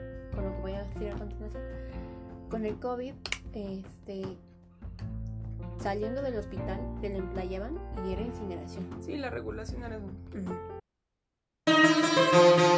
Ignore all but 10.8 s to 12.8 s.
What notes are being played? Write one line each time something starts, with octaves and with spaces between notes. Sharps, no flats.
D#4
E4
E4
C5
F3
F3